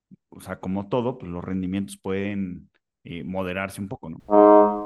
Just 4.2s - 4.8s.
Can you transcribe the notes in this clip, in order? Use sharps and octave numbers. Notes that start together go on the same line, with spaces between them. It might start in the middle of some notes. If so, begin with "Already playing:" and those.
G#2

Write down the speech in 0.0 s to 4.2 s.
o sea, como todo, pues los rendimientos pueden eh, moderarse un poco, ¿no?